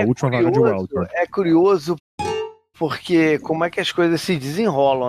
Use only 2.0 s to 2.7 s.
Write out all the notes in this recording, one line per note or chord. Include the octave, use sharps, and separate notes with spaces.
G4 A4 G#5 A#5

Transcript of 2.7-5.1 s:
porque como é que as coisas se desenrolam,